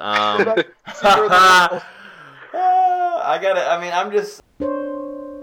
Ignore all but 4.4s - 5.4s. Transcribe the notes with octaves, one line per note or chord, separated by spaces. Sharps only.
D4 C5 C#5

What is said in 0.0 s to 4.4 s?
Um, Receiver of the- Uh, I got to I mean, I'm just.